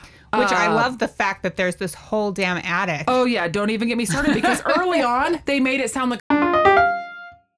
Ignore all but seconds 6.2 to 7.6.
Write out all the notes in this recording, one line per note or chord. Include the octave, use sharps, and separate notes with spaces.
D4
F4
D#5
G4
F5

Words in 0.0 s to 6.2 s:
Which I Uh, love the fact that there's this whole damn attic. Oh yeah, don't even get me started because early on they made it sound like